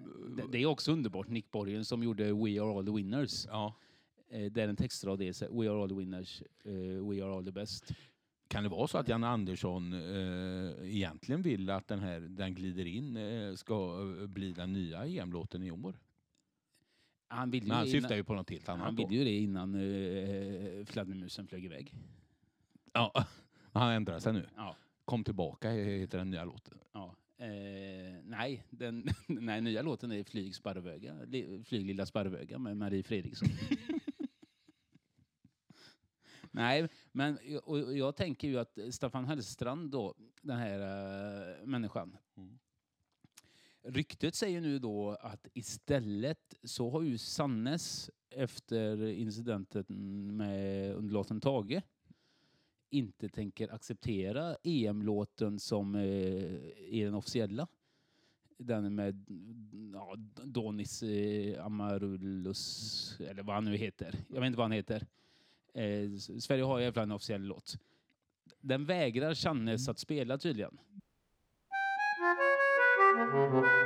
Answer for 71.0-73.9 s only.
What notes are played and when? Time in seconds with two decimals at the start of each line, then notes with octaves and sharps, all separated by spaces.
71.73 G5
71.98 G#5
72.19 F4
72.39 C#5
72.58 C#5
72.78 B4
72.98 G4
73.14 A#3
73.29 C#3
73.46 C3
73.62 B4